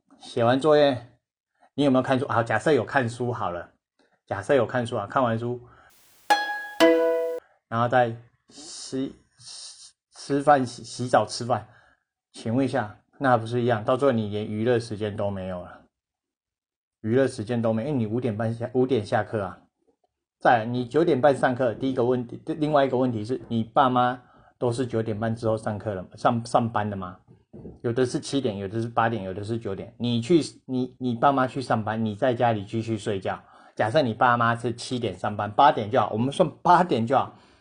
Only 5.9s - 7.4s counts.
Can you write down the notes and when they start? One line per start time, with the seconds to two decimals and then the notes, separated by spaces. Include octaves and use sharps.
6.30 G#5
6.80 E4 B4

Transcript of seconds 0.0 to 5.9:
写完作业。你有没有看书？好，假设有看书好了。假设有看书啊，看完书，